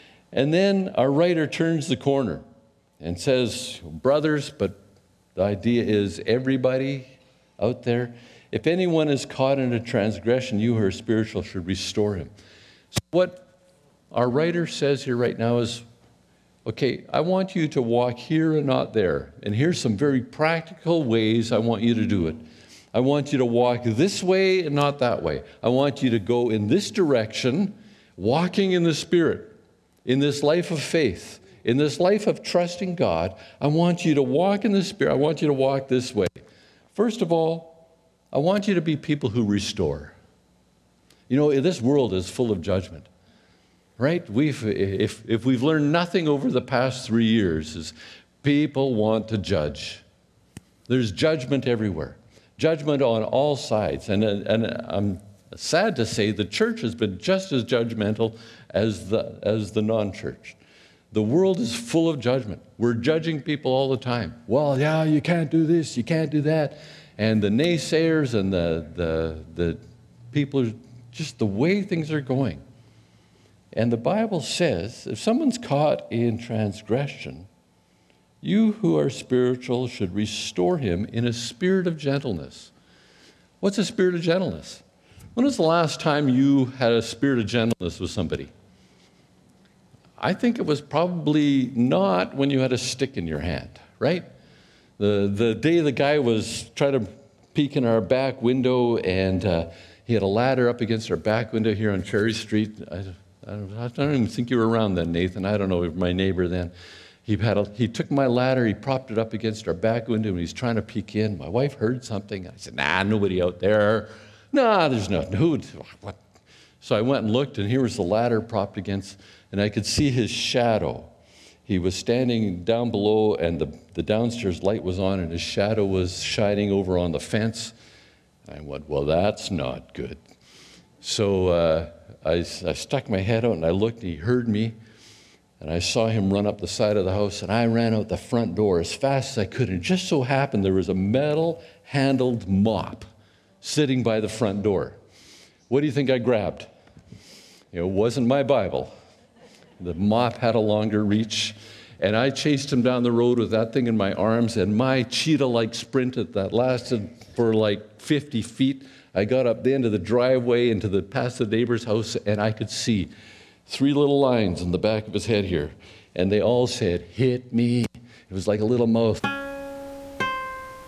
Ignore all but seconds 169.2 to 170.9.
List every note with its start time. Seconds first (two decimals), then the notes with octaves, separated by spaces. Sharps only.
169.24 C#4
170.20 C5